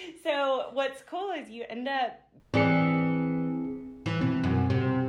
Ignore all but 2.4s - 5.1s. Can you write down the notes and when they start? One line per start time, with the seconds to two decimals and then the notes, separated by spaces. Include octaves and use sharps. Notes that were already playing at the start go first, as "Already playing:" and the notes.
2.54 E3 C4 D4 G#4 C#7
4.06 E3
4.21 B2 E3 C4
4.44 F#2
4.70 C3